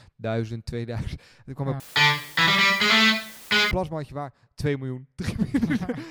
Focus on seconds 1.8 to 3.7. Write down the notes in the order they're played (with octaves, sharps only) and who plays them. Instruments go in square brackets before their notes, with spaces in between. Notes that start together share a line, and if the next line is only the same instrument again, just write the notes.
[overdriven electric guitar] D3
E3
G3
G3
G#3
A3
G#3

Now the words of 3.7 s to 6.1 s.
plasma had je waar 2 miljoen, 3 miljoen.